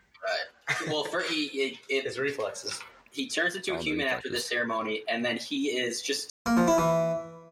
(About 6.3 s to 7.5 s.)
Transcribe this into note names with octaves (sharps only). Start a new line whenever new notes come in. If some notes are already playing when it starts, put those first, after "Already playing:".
A#3
F3
E4
E3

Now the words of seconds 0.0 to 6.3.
Right. Well, for he it, it, His reflexes. he turns into a All the human after the ceremony, and then he is just